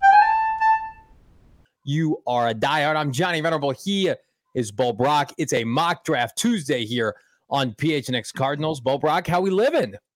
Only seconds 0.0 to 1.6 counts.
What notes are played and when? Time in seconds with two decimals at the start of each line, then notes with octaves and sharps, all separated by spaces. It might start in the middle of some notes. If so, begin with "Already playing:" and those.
0.03 G5
0.12 G#5
0.21 A5
0.61 A5